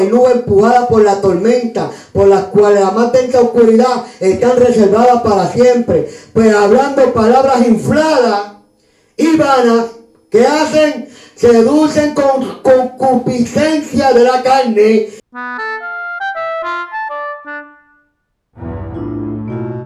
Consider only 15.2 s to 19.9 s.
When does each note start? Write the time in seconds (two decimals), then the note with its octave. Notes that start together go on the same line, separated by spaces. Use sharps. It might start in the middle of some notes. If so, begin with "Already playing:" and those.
15.34 B3
15.58 A4
15.82 F5
16.20 G5
16.35 E5
16.64 F4
16.93 A5
17.10 D5
17.46 D4
18.57 B1 E2 G2
18.94 A2 D4 E4 F4
19.48 B2 A#3 E4 F4